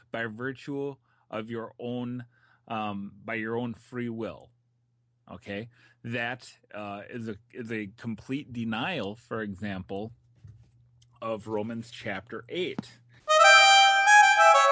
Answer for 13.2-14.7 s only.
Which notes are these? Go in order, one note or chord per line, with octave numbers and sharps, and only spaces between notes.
D#5
E5
G5
G#5
G5
E5
C#5